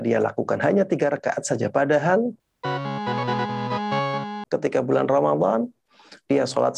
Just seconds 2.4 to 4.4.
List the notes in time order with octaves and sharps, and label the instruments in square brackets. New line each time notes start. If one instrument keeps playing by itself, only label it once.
[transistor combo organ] C#3 F#4 B4
G#3
B2 F#4 B4
G#4 C#5
G#3 F#4 B4
F#4 B4
B2
G#3 B4 D#5
C#3 G#4 C#5
G#3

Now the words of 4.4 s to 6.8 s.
ketika bulan Ramadan dia sholat